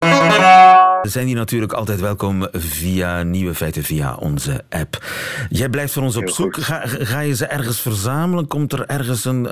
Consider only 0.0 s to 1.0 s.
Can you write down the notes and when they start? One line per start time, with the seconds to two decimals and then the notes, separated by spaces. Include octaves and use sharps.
0.02 E3
0.11 C#4
0.20 E3
0.29 G#3
0.38 F#3